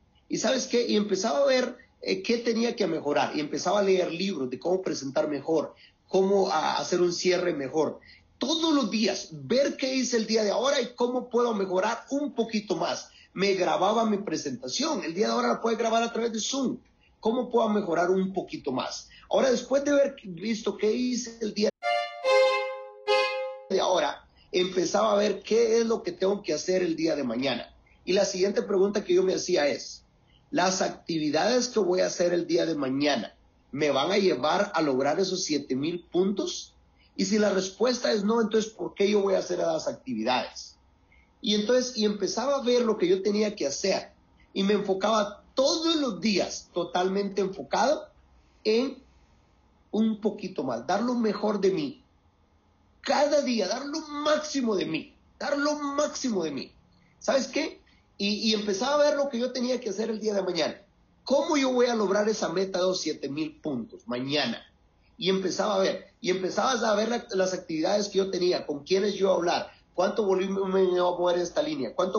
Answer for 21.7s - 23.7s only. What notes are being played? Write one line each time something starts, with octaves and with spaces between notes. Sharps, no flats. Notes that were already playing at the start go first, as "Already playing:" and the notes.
D5 F5
G#4 C5
G#4 C5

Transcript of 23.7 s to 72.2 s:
de ahora, empezaba a ver qué es lo que tengo que hacer el día de mañana. Y la siguiente pregunta que yo me hacía es, las actividades que voy a hacer el día de mañana me van a llevar a lograr esos 7 mil puntos? Y si la respuesta es no, entonces ¿por qué yo voy a hacer las actividades? Y entonces, y empezaba a ver lo que yo tenía que hacer. Y me enfocaba todos los días totalmente enfocado en un poquito más, dar lo mejor de mí. Cada día, dar lo máximo de mí, dar lo máximo de mí. ¿Sabes qué? y, empezaba a ver lo que yo tenía que hacer el día de mañana. ¿Cómo yo voy a lograr esa meta de los 7 mil puntos mañana? Y empezaba a ver, y empezabas a ver las actividades que yo tenía, con quiénes yo a hablar, cuánto volumen iba a mover esta línea, cuánto